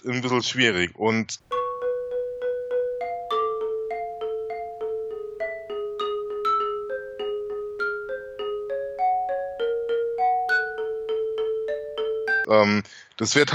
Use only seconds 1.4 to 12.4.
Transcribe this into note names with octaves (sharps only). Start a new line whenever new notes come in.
B4 C#6
B4
B4
B4
B4
F5
A4 D6
A4
F5
A4
F5
A4
G#4
E5
G#4
G#4 D#6
G#4
E6
G#4
C5
G#4
G#4
G#4 F6
C5
G#4
C#5
F#5
C#5
A#4
A#4
F#5
A4 F#6
A4
A4
A4
D5
A4
G5 G6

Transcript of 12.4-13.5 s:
ähm, das wird